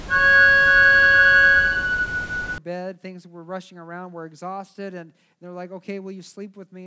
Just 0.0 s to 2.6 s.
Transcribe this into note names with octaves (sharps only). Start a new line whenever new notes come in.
C#5 F#6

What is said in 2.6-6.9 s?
bed. Things, we're rushing around, we're exhausted. And they're like, okay, will you sleep with me?